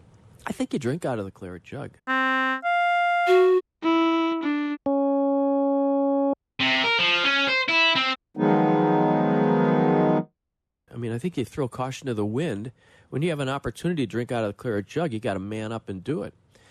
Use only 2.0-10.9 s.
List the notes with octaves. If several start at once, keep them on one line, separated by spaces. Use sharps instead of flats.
C4
F5
F#4
E4
D4
C#4
C3
A#4
F3
C#4
C5
E4
C4
D#3 F3 F#3 G#3 B3 D#4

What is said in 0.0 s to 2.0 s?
I think you drink out of the claret jug.